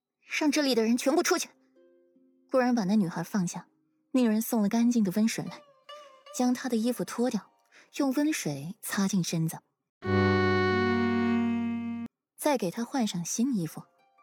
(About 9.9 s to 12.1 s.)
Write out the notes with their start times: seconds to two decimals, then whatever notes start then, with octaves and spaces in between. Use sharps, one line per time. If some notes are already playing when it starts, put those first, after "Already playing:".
10.06 G2 F#4
10.69 A#3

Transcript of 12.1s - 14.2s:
再给她换上新衣服。